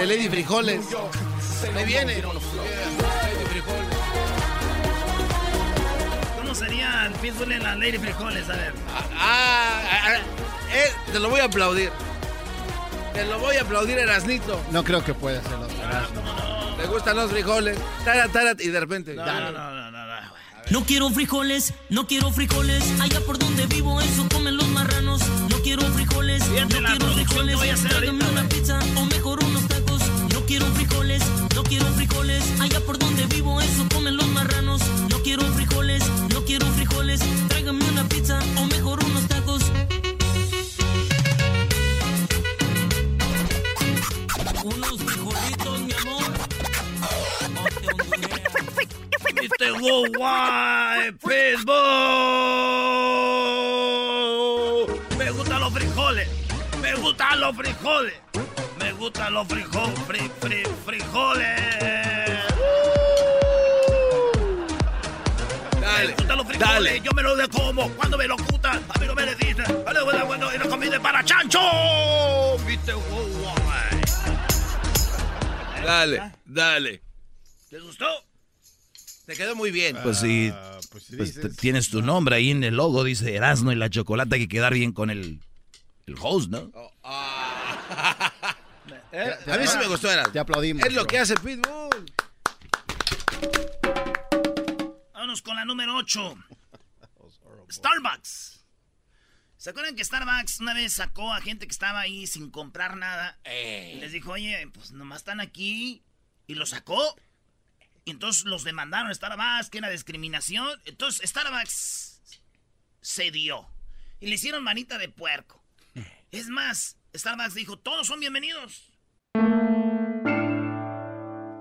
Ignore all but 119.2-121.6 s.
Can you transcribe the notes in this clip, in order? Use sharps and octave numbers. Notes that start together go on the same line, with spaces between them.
A3 A#3
A2 D4 F6 C7 C#7 E7